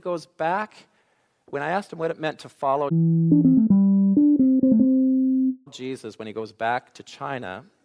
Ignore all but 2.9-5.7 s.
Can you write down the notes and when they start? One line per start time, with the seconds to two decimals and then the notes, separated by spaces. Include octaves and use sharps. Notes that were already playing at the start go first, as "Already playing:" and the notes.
Already playing: E3
3.31 D4
3.45 C4
3.57 A3
3.70 G3
4.17 D4
4.39 C4
4.63 C4
4.71 A3
4.79 C4